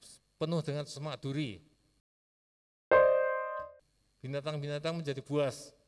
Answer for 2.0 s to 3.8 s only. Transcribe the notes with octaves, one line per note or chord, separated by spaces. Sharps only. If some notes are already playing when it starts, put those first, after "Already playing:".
C5 D5 D#5 C6